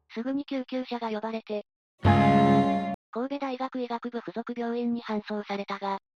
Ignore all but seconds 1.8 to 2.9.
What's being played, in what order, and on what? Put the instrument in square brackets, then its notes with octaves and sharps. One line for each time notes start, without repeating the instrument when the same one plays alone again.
[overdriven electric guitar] C#2 [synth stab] G2 A3 G#5 [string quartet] G3 F4 C#5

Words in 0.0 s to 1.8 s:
すぐに救急車が呼ばれて、